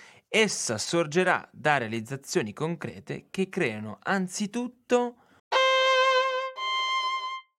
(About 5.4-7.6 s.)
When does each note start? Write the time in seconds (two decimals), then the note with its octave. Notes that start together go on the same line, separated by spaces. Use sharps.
5.52 C5
6.58 C6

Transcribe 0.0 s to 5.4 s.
Essa sorgerà da realizzazioni concrete che creano anzitutto